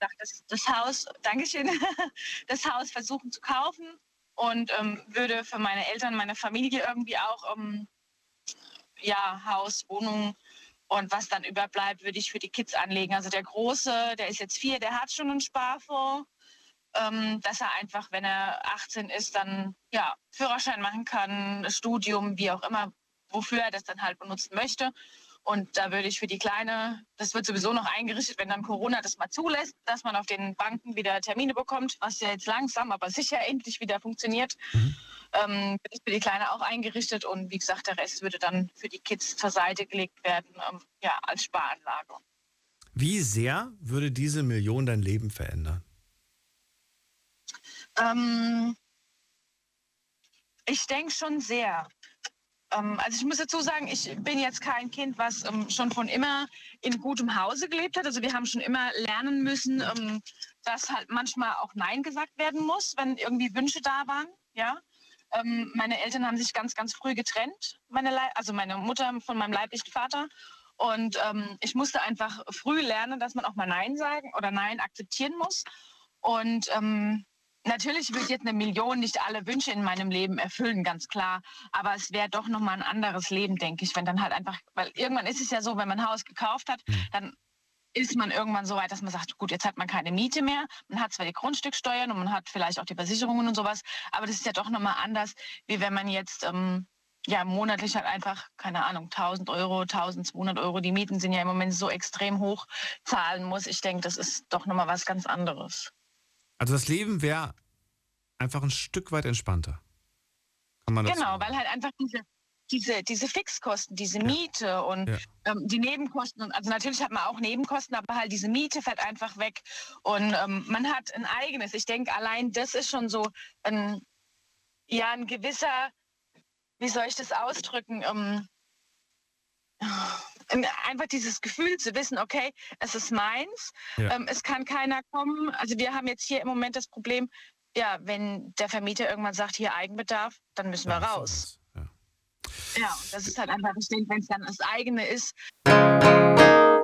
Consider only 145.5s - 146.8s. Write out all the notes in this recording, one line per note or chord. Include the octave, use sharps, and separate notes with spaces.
C#3 F3 G#3
C#3 F3 G#3
A#3 D#4 G#4